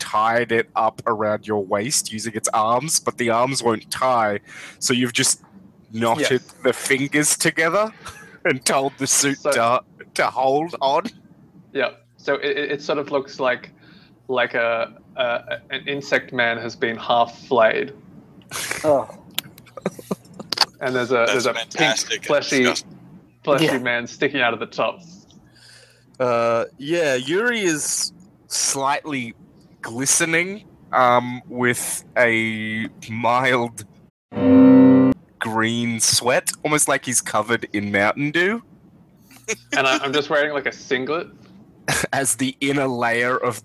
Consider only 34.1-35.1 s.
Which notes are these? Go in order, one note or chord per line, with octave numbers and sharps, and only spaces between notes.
G2 C3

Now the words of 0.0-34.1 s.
tied it up around your waist using its arms, but the arms won't tie, so you've just knotted Yes. the fingers together and told the suit So- to to hold on. Yeah. So it, it it sort of looks like like a, a an insect man has been half flayed, Oh, and there's a That's there's a fantastic pink and fleshy fleshy Yeah. man sticking out of the top. Uh, yeah, Yuri is slightly glistening, um, with a mild